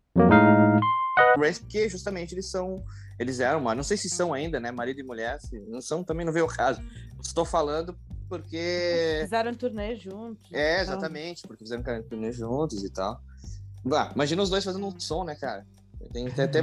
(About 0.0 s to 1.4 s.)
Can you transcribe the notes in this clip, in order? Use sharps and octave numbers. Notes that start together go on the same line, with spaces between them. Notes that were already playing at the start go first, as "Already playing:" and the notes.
F2 F#3 A#3
A2 G#3 D#4 F5
C6
B4 D#5 F#5